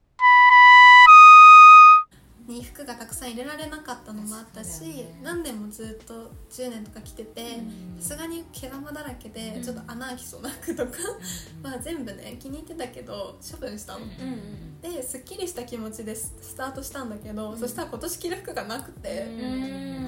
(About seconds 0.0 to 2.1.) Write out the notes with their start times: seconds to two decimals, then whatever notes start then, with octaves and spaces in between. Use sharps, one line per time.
0.22 B5
0.50 B5
1.08 D#6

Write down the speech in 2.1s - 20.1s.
に服がたくさん入れられなかったのもあったし、ね。何年もずっと10年とか着てて うん。さすがに毛玉だらけでうん。ちょっと穴開きそうな服とかは全部ね気に入ってたけど処分したの。うんですっきりした気持ちでススタートしたんだけど、そしたら今年着る服がなくて、うん。